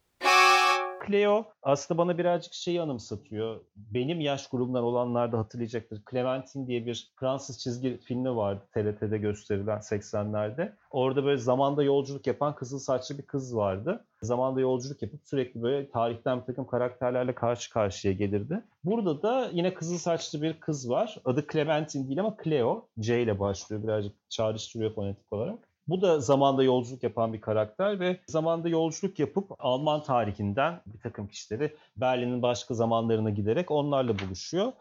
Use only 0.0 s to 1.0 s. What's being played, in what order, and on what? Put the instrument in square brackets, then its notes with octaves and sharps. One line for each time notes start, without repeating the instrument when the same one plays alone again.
[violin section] F#4 C#5 G5 G#5 D6 E6